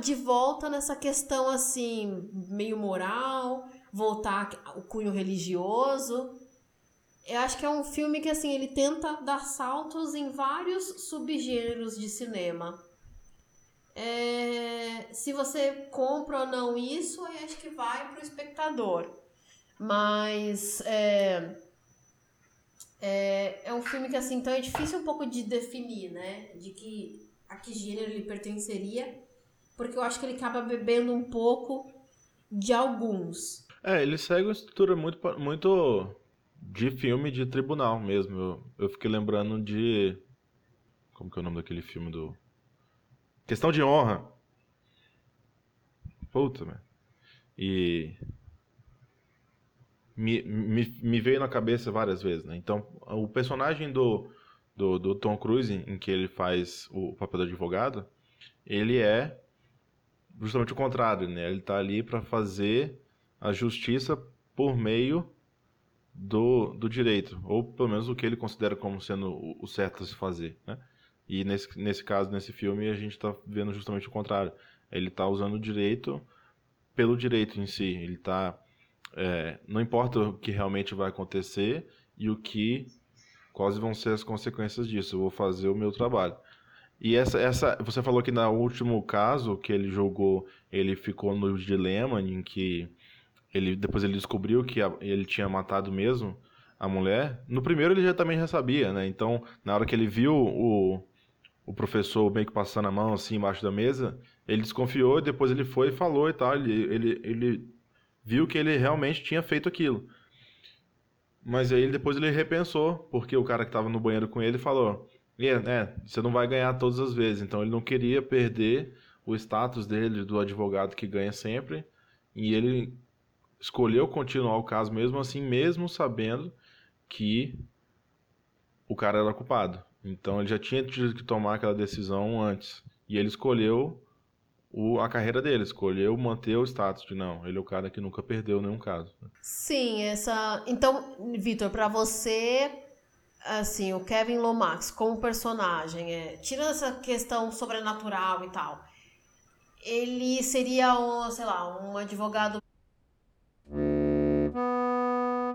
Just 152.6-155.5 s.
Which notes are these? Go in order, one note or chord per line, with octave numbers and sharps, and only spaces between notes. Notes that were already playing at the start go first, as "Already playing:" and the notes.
D2
B3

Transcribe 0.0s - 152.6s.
de volta nessa questão, assim, meio moral, voltar ao cunho religioso eu acho que é um filme que assim ele tenta dar saltos em vários subgêneros de cinema. É, se você compra ou não isso, eu acho que vai para o espectador. Mas é, é, é, um filme que assim, então é difícil um pouco de definir, né? De que a que gênero ele pertenceria, porque eu acho que ele acaba bebendo um pouco de alguns. É, ele segue uma estrutura muito, muito de filme de tribunal mesmo. Eu, eu fiquei lembrando de. Como que é o nome daquele filme do. Questão de honra. Puta, mano. E. Me, me, me veio na cabeça várias vezes, né? Então, o personagem do, do, do Tom Cruise, em que ele faz o papel do advogado, ele é justamente o contrário, né? Ele tá ali para fazer a justiça por meio do, do direito, ou pelo menos o que ele considera como sendo o, o certo a se fazer, né? E nesse, nesse caso, nesse filme, a gente está vendo justamente o contrário. Ele está usando o direito pelo direito em si. Ele está... É, não importa o que realmente vai acontecer e o que... Quais vão ser as consequências disso. Eu vou fazer o meu trabalho. E essa, essa, você falou que no último caso que ele jogou, ele ficou no dilema em que ele depois ele descobriu que a, ele tinha matado mesmo a mulher. No primeiro ele já também já sabia, né? Então, na hora que ele viu o, o professor meio que passando a mão assim embaixo da mesa, ele desconfiou e depois ele foi e falou e tal. Ele, ele, ele viu que ele realmente tinha feito aquilo. Mas aí depois ele repensou, porque o cara que estava no banheiro com ele falou: é, você não vai ganhar todas as vezes. Então ele não queria perder o status dele, do advogado que ganha sempre. E ele escolheu continuar o caso mesmo assim, mesmo sabendo que o cara era culpado. Então ele já tinha tido que tomar aquela decisão antes. E ele escolheu o, a carreira dele, escolheu manter o status de não, ele é o cara que nunca perdeu nenhum caso. Sim, essa. Então, Vitor, para você, assim, o Kevin Lomax como personagem, é, tirando essa questão sobrenatural e tal, ele seria um, sei lá, um advogado